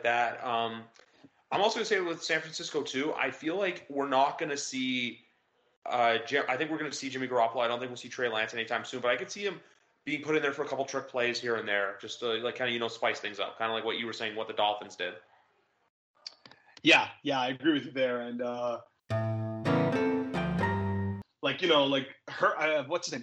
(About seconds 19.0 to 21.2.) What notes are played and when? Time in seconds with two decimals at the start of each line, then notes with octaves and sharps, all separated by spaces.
19.10 A2
19.65 C#3 E3 G3 A#3 B3 C#4
19.92 C4 A4
20.34 D2 F3 F5 G5
20.59 G2 C5 A#5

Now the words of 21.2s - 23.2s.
like you know, like her, uh, what's his name?